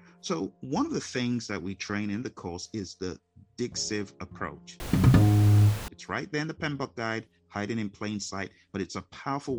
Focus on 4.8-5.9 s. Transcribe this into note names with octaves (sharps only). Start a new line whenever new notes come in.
F#2
B2
G#2